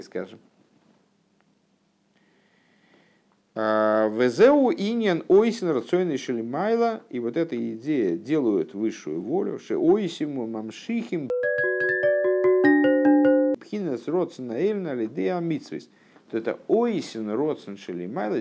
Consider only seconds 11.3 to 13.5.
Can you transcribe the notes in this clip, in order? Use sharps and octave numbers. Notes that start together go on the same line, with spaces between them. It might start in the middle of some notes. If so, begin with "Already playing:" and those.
Already playing: B4
D5 G#6
G#6
F#4
F#4 G#6
A6
D5
F#4
F#4
D4 A#6
C5
D4
C5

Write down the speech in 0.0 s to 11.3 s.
скажем. А, Везеу иньян ойсин рационный шелимайла, и вот эта идея делают высшую волю, ше ойсиму мамшихим